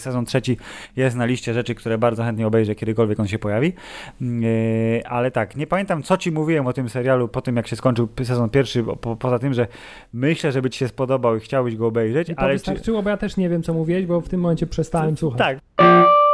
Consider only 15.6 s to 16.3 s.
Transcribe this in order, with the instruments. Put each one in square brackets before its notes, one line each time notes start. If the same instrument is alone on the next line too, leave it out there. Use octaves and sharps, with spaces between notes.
[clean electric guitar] F3 D5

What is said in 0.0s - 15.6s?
sezon trzeci jest na liście rzeczy, które bardzo chętnie obejrzę, kiedykolwiek on się pojawi. Yy, ale tak, nie pamiętam, co ci mówiłem o tym serialu po tym, jak się skończył sezon pierwszy, po, poza tym, że myślę, żeby ci się spodobał i chciałbyś go obejrzeć. I to ale wystarczyło, czy... bo ja też nie wiem, co mówiłeś, bo w tym momencie przestałem słuchać. Tak,